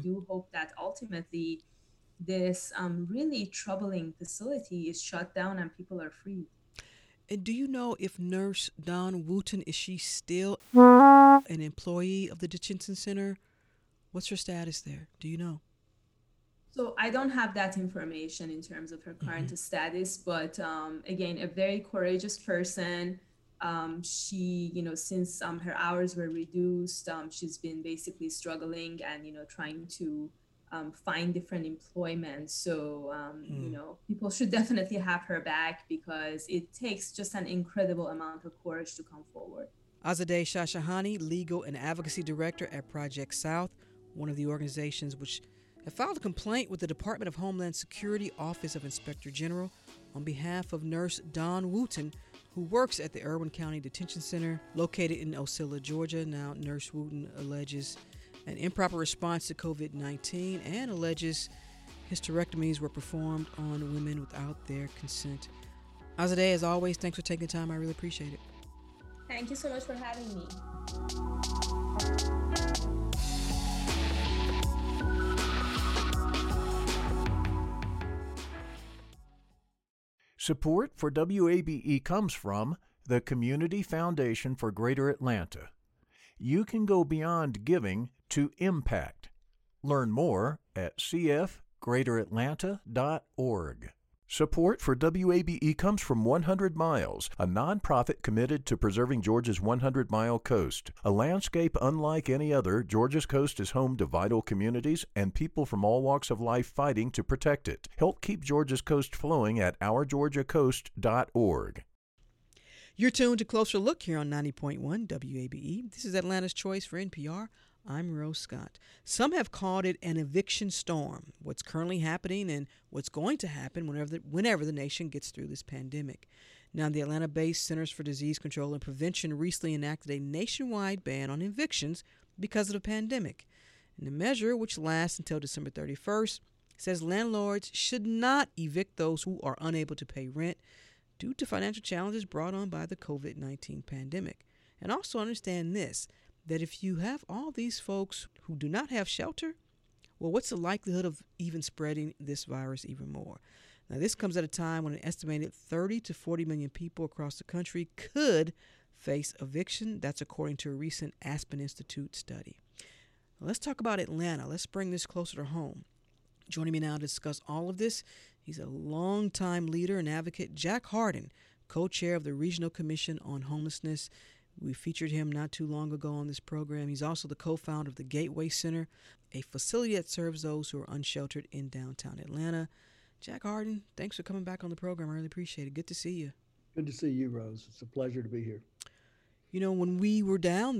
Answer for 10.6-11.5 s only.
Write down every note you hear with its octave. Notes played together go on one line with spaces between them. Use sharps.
B3
C#4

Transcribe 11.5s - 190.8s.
an employee of the detention center? What's her status there? Do you know? So I don't have that information in terms of her current mm-hmm. status, but um, again, a very courageous person. Um, she, you know, since um, her hours were reduced, um, she's been basically struggling and you know trying to um, find different employment. So, um, mm. you hmm. know, people should definitely have her back because it takes just an incredible amount of courage to come forward. Azadeh Shahshahani, Legal and Advocacy Director at Project South, one of the organizations which have filed a complaint with the Department of Homeland Security Office of Inspector General on behalf of nurse Dawn Wooten, who works at the Irwin County Detention Center located in Ocilla, Georgia. Now, Nurse Wooten alleges an improper response to COVID 19 and alleges hysterectomies were performed on women without their consent. Azadeh, as always, thanks for taking the time. I really appreciate it. Thank you so much for having me. Support for WABE comes from the Community Foundation for Greater Atlanta. You can go beyond giving to impact. Learn more at cfgreateratlanta.org. Support for WABE comes from 100 Miles, a nonprofit committed to preserving Georgia's 100 mile coast. A landscape unlike any other, Georgia's coast is home to vital communities and people from all walks of life fighting to protect it. Help keep Georgia's coast flowing at ourgeorgiacoast.org. You're tuned to Closer Look here on 90.1 WABE. This is Atlanta's Choice for NPR. I'm Rose Scott. Some have called it an eviction storm, what's currently happening and what's going to happen whenever the, whenever the nation gets through this pandemic. Now, the Atlanta based Centers for Disease Control and Prevention recently enacted a nationwide ban on evictions because of the pandemic. And the measure, which lasts until December 31st, says landlords should not evict those who are unable to pay rent due to financial challenges brought on by the COVID 19 pandemic. And also understand this that if you have all these folks who do not have shelter, well, what's the likelihood of even spreading this virus even more? Now, this comes at a time when an estimated 30 to 40 million people across the country could face eviction. That's according to a recent Aspen Institute study. Now, let's talk about Atlanta. Let's bring this closer to home. Joining me now to discuss all of this, he's a longtime leader and advocate, Jack Hardin, co chair of the Regional Commission on Homelessness we featured him not too long ago on this program. He's also the co founder of the Gateway Center, a facility that serves those who are unsheltered in downtown Atlanta. Jack Hardin, thanks for coming back on the program. I really appreciate it. Good to see you. Good to see you, Rose. It's a pleasure to be here. You know, when we were down